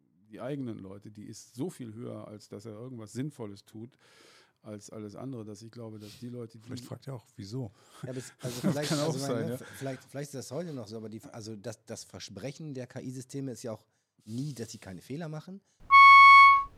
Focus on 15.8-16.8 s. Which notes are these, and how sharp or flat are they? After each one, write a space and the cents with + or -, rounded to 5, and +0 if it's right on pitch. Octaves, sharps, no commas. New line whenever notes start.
C#6 -5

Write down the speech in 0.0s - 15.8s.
die eigenen Leute, die ist so viel höher, als dass er irgendwas Sinnvolles tut als alles andere, dass ich glaube, dass die Leute, die. Vielleicht fragt er auch, wieso. Ja, das, also vielleicht, kann auch also sein, meine, ja. vielleicht, vielleicht ist das heute noch so, aber die, also das, das Versprechen der KI-Systeme ist ja auch nie, dass sie keine Fehler machen,